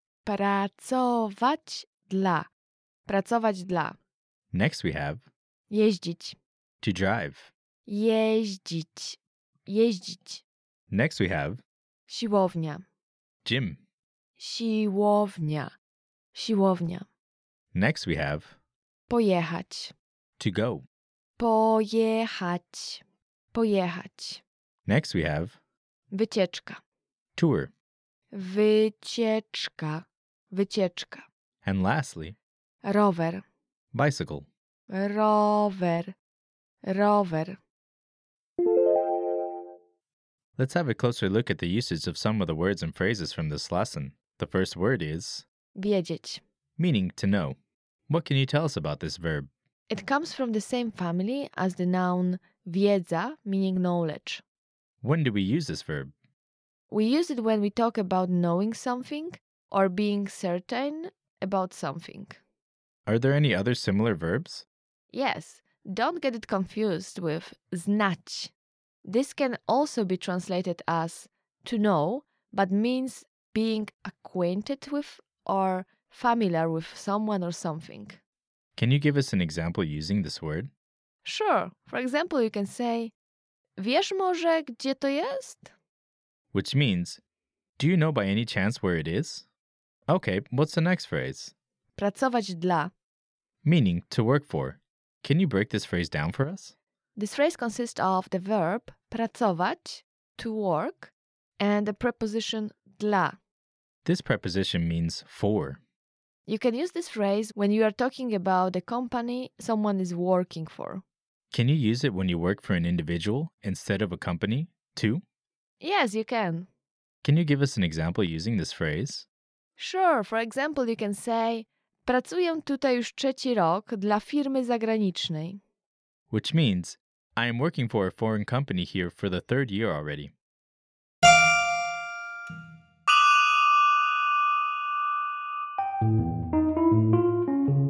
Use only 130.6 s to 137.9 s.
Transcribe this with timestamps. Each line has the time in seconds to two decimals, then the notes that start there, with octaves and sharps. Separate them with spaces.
131.23 F5 D6
133.08 D6 D#6 F#6 D#7 F7 F#7
135.78 G5
136.01 A2
136.19 E2
136.53 D#4
136.77 E4
136.92 A2
137.13 F4
137.48 C#4
137.68 C#3